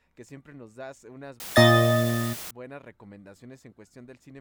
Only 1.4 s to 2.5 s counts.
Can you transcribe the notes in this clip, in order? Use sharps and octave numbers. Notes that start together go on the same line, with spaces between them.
A#2 D#5 A6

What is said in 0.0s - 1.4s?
que siempre nos das unas